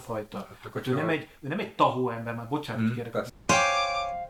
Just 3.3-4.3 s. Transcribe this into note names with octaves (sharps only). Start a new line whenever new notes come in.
C5 C#5 F5 G5 G#5 D6